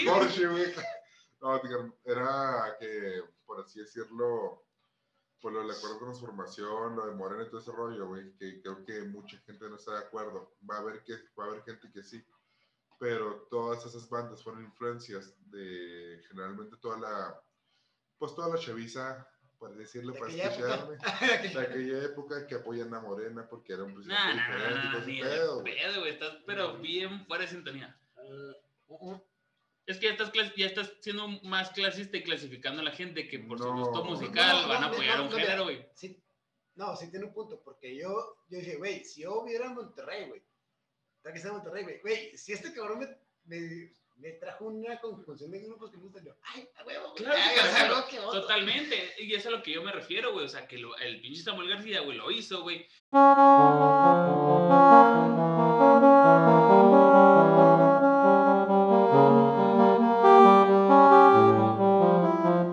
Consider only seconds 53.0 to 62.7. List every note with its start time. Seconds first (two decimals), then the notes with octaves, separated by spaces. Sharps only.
53.14 C#4
53.37 C#4
53.58 D3
53.80 C#4
54.03 F3
54.25 D3
54.47 F3
54.70 C#4
54.91 A#3
55.13 E3
55.35 E3
55.57 A#3
55.80 C#4
56.02 C#4
56.24 E3
56.46 A#3
56.69 G3
56.91 C#4
57.13 G3
57.35 E3
57.56 C#4
57.79 C#4
58.02 C#4
58.23 G3
58.46 G3
58.67 G3
58.90 A#3
59.12 C#3
59.35 A#3
59.57 G3
59.78 A#3
60.01 A#3
60.23 G4
60.45 G3
60.67 G3
60.89 C#4
61.11 G4
61.34 A2
61.56 G3
61.78 G3
62.00 F3
62.23 E4
62.44 F3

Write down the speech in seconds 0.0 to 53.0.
Porsche, güey. No, digan, era que, por así decirlo, por lo del acuerdo de transformación, lo de Morena y todo ese rollo, güey, que creo que mucha gente no está de acuerdo. Va a haber, que, va a haber gente que sí, pero todas esas bandas fueron influencias de generalmente toda la, pues toda la chaviza, por decirlo, De para escucharme, de aquella época que apoyan a Morena porque era un presidente y todo ese pedo, güey. Estás, pero bien fuera de sintonía. Uh, uh. Es que ya estás, ya estás siendo más clasista y clasificando a la gente que por su gusto musical No, van a apoyar no, a un no, género, güey. Sí, no, sí tiene un punto, porque yo, yo dije, güey, si yo viviera en Monterrey, güey, está que está en Monterrey, güey, güey, si este cabrón me, me, me trajo una conjunción de grupos que me gustan, yo, ay, a huevo, güey, Claro que ay, te o sea, hacerlo. no, que otro. Totalmente. Y eso es a lo que yo me refiero, güey. O sea, que lo- el pinche Samuel García, güey, lo hizo, güey.